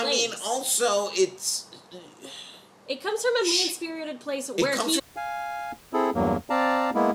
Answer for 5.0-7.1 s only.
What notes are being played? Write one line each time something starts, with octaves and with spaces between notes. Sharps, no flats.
F5 G#5
C4 E4 G#4 A4
E2 G2 F#3 A#3
C4 D5 F5 A5 A#5
G#3 A#3 B3 E4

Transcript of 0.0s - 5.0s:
I mean, also it's it comes from a mean spirited place where it comes he.